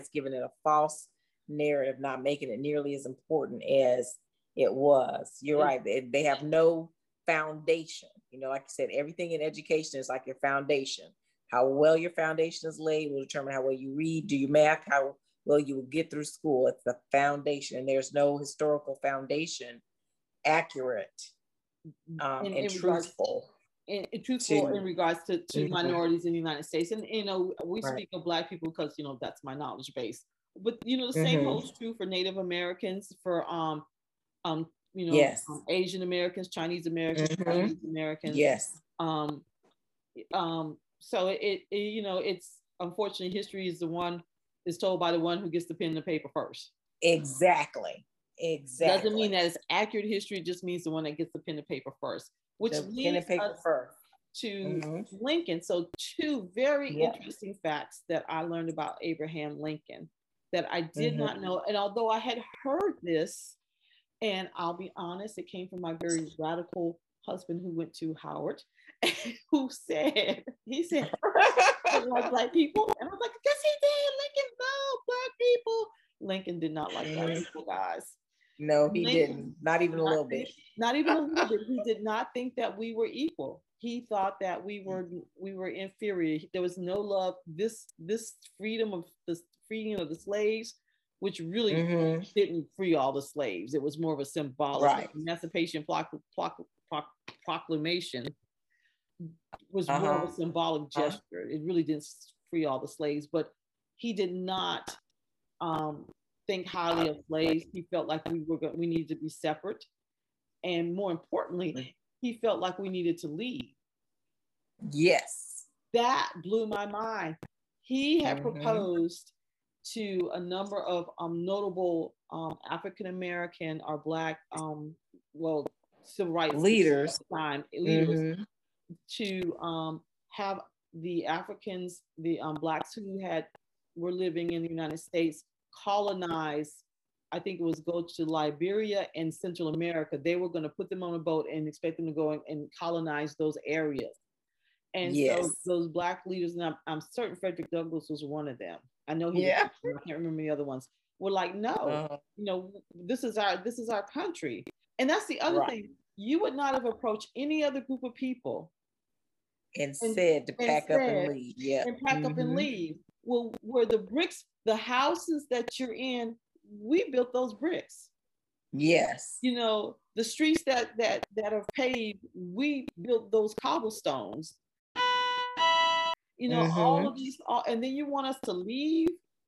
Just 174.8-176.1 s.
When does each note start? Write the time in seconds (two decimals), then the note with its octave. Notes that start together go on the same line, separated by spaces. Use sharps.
174.97 B4
175.58 E5 B5